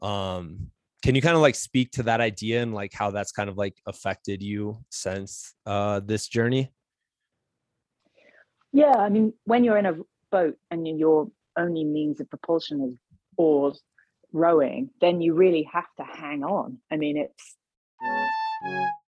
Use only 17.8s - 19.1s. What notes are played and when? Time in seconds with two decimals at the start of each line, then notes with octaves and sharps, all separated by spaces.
18.02 B2 G#3 C#4 A5
18.62 F#2 C#3 F#3 G#5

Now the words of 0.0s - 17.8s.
Um, can you kind of like speak to that idea and like how that's kind of like affected you since uh, this journey? Yeah, I mean, when you're in a boat and your only means of propulsion is oars, rowing, then you really have to hang on. I mean, it's